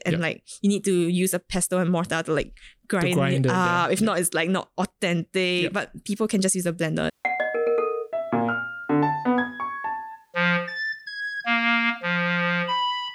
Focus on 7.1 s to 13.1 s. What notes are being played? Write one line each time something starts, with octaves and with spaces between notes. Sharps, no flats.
F#5
D#5
A#4
A#4
A4
E5
A#2
F6
D3
A5
B3
G#6
C#6
A5
F3
A6
G#6
A#3
F3
B5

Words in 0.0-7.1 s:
And Yep. like you need to use a pestle and mortar to like grind, grind it it, yeah. up. If not, it's like not authentic. Yep. But people can just use a blender.